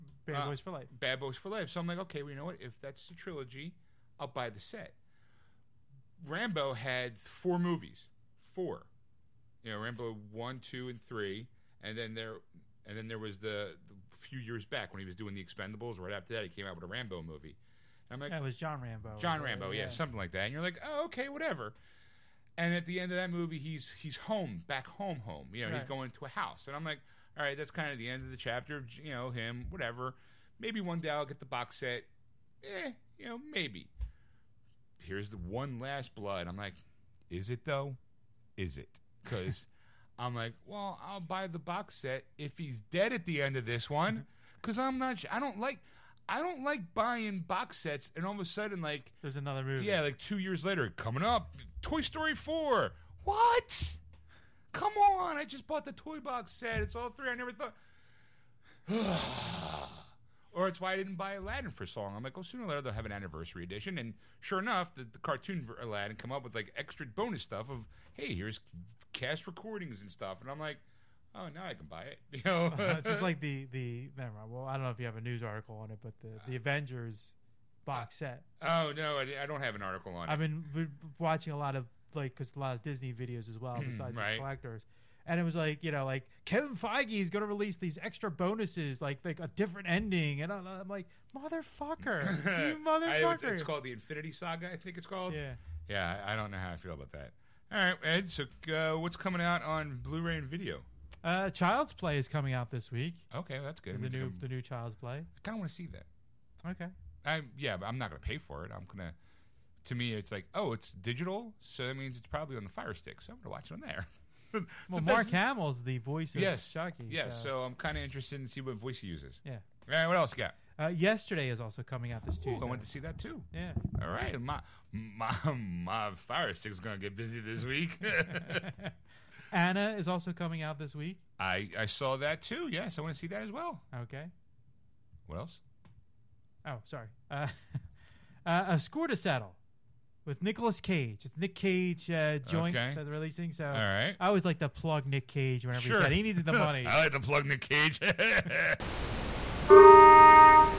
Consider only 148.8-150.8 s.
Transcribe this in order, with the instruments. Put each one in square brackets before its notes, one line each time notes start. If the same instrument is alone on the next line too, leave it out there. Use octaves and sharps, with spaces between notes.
[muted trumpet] D#4 [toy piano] G4 G#4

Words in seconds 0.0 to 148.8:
Bad uh, Boys for life. Bad Boys for life. So I'm like, okay, well, you know what? If that's the trilogy, I'll buy the set. Rambo had four movies, four. You know, Rambo one, two, and three, and then there, and then there was the, the few years back when he was doing the Expendables. Right after that, he came out with a Rambo movie. And I'm like, That was John Rambo. John Rambo, yeah, something like that. And you're like, oh, okay, whatever. And at the end of that movie, he's he's home, back home, home. You know, Right. he's going to a house, and I'm like, all right, that's kind of the end of the chapter. You know, him, whatever. Maybe one day I'll get the box set. Eh, you know, maybe. Here's the one last blood. I'm like, is it though? Is it? Because I'm like, well, I'll buy the box set if he's dead at the end of this one. Mm-hmm. Because I'm not. I don't like. I don't like buying box sets and all of a sudden like There's another movie. yeah, like two years later, coming up, Toy Story 4. What? Come on, I just bought the toy box set. It's all three. I never thought. or it's why I didn't buy Aladdin for so long. I'm like, oh, sooner or later they'll have an anniversary edition. And sure enough, the, the cartoon Aladdin come up with like extra bonus stuff of, hey, here's cast recordings and stuff. And I'm like, oh, now I can buy it. You know, uh-huh. it's just like the the never mind. Well, I don't know if you have a news article on it, but the the uh, Avengers box uh, set. oh no, I, I don't have an article on it. I've been watching a lot of like because a lot of Disney videos as well, mm-hmm, besides Right. the collectors. And it was like you know, like Kevin Feige is going to release these extra bonuses, like like a different ending, and I'm like, motherfucker, you I- it's, motherfucker. it's called the Infinity Saga, I think it's called. yeah, Yeah, I don't know how I feel about that. All right, Ed. So, uh, what's coming out on Blu-ray and video? Uh, Child's Play is coming out this week. Okay, well, that's good. The new I'm- the new Child's Play. I kind of want to see that. Okay. I yeah, but I'm not going to pay for it. I'm gonna. To me, it's like, oh, it's digital, so that means it's probably on the Fire Stick. So I'm gonna watch it on there. Well, Mark that's- Hamill's the voice of Yes, Chucky. yes. So, I'm kind of interested in see what voice he uses. yeah. All right, what else you got? Uh, yesterday is also coming out this Ooh, Tuesday. I went to see that too. yeah. All right, my my my Fire Stick's gonna get busy this week. Anna is also coming out this week. I I saw that too. Yes, I want to see that as well. Okay. What else? Oh, sorry. Uh, uh, a score to settle with Nicolas Cage. It's Nick Cage uh, joint Okay. that they're releasing. So All right. I always like to plug Nick Cage whenever Sure. he can. He needed the money. I like to plug Nick Cage. Two in